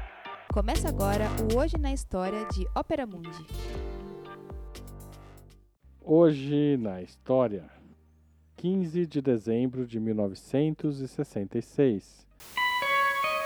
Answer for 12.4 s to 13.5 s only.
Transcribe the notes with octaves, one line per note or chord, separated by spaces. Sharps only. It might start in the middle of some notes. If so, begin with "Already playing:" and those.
B5
C#5
D#5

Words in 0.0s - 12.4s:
Começa agora o Hoje na História de Ópera Mundi. Hoje na História, 15 de dezembro de 1966,